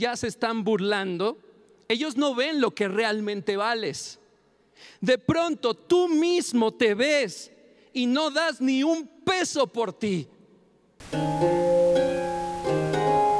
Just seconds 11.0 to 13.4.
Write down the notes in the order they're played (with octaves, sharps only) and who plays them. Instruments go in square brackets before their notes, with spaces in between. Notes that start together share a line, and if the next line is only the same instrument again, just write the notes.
[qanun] D#3 C#4 D4
F3
C#4 G5 G#5
D#3 G4 C5
G#3 F#5 A#5
C#4